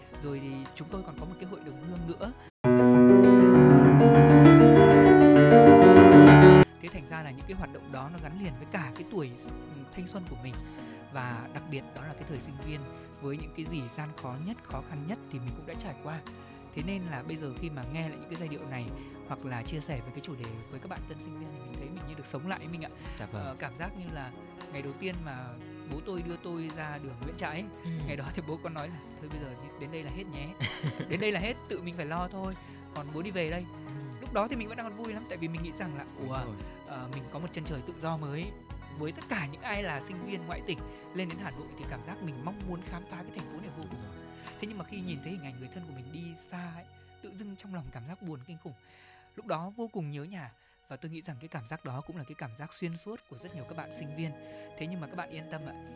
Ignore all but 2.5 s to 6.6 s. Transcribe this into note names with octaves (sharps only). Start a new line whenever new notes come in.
B2
B3
B2
G3
B3
F#3
D2
C#3
D2
A#3
D2
D3
E4
A#3
G2
D3
F#4
D4
D3
A#3
G2
F#3
G2
D3
D2
F#3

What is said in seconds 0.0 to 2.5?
rồi thì chúng tôi còn có một cái hội đồng hương nữa.